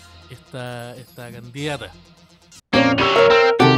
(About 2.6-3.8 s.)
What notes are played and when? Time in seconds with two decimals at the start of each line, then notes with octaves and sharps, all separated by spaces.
2.73 F2 A#2 A#3 C4 C#4 C#5
2.98 D2 F#3 G4 E6 D#7
3.16 A#4 C#5 E5
3.30 C4 E6
3.60 C3 D#3 F#4 G4 A4